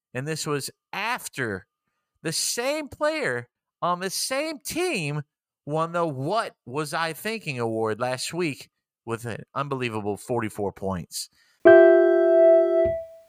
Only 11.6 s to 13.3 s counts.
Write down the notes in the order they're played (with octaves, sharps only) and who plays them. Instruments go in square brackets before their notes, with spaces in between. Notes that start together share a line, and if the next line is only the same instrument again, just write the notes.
[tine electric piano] F4 G4 G6 [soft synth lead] E5